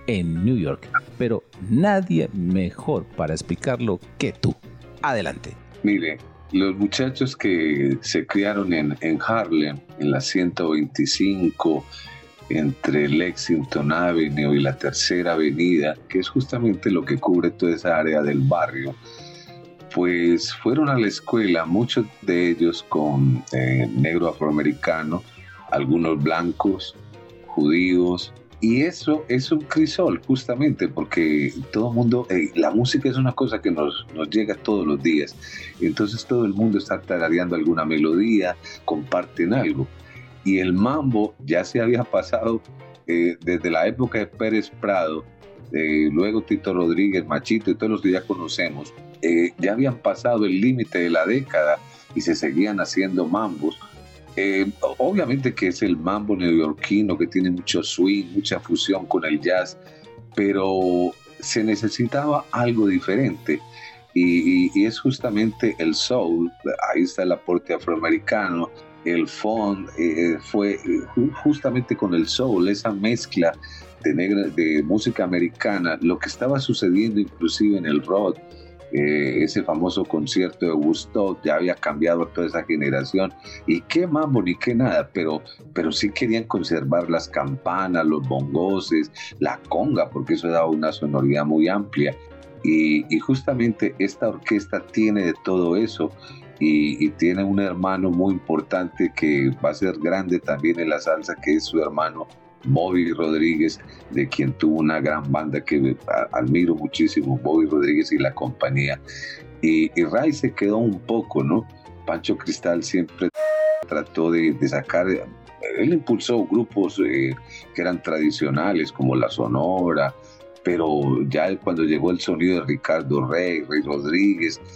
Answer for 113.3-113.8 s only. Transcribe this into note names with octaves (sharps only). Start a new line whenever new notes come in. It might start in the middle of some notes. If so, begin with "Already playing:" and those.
D#5